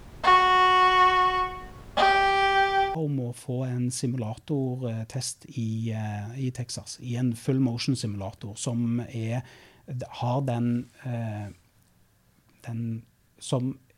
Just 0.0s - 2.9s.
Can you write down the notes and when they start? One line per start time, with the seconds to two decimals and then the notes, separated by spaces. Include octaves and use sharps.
0.24 F#4
1.97 G4